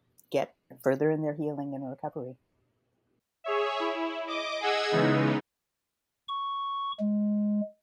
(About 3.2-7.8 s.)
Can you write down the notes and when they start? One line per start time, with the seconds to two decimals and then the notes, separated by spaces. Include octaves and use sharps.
3.44 G#4 C#5 E5
3.80 E4
4.28 D#5 D6
4.61 G#4 D#5 F#5 E6 G#6
4.91 C#3 E3 G#3 B3 D#4
6.28 C#6
7.00 G#3